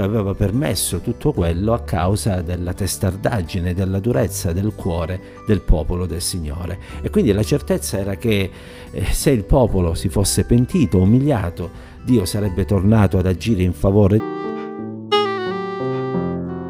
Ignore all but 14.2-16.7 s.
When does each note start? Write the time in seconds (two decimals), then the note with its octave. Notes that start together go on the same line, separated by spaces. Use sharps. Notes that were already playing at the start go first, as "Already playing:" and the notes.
Already playing: D#3 F#3 G4
14.44 A3
14.78 A2
15.12 A2 G#4
15.25 G4
15.38 F#4
15.46 F#3
15.52 G4
15.80 C3
16.14 F2
16.48 F#4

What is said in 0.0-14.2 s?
aveva permesso tutto quello a causa della testardaggine, della durezza del cuore del popolo del Signore. E quindi la certezza era che eh, se il popolo si fosse pentito, umiliato, Dio sarebbe tornato ad agire in favore